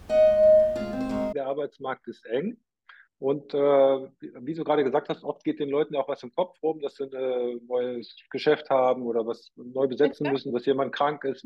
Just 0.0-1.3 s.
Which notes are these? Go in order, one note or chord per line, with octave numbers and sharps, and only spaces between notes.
A#2 D#5 F#5
G#3
A#2
A#2
G#3 F4 G#4
C4
C5
G#3 F#4 A#4